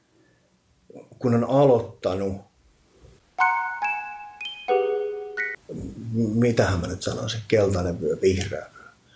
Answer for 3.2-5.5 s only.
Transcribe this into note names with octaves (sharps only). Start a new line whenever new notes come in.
F#5 G#5 A#5 C6 F#6 C#7
G#5 G#6 D7 E7
D#7 G7
G4 G#4 B4 F#5
F#6 A#6 B6 C#7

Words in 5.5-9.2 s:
mitähän mä nyt sanoisin, keltainen vyö, vihreä vyö.